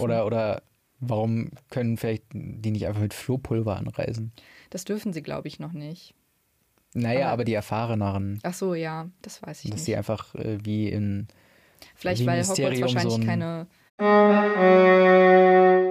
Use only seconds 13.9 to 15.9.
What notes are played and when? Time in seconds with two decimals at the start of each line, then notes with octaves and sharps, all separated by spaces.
14.01 G#3
14.29 G#3
14.58 F#3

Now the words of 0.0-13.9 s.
Oder, oder warum können vielleicht die nicht einfach mit Flohpulver anreisen? das dürfen sie, glaube ich, noch nicht. Naja, Aber- aber, die Erfahreneren, Ach so, ja, das weiß ich dass nicht. die einfach äh, wie in. Vielleicht, wie weil Hogwarts Mysterium wahrscheinlich so ein- keine.